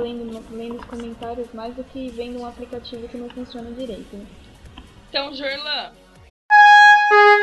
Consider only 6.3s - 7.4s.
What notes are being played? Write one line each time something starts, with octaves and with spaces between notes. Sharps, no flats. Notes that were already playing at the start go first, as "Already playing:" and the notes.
G#5
G#4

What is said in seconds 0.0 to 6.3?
lendo, lendo os comentários mais do que vendo um aplicativo que não funciona direito. Né? Então, Jorlan,